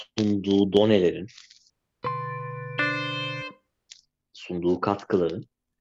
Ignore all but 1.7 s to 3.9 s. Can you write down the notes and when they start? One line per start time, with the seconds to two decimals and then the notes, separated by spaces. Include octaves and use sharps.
2.04 B2 D3 B4 C6
2.79 D4 C5